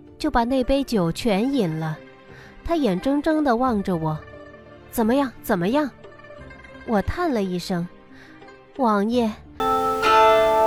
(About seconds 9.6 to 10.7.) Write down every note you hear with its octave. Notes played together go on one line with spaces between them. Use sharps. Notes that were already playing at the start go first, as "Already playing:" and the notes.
Already playing: C4 A4
A3 D4 F4 A4 F6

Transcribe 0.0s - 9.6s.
就把那杯酒全饮了，他眼睁睁地望着我，怎么样？怎么样？我叹了一声：“王爷，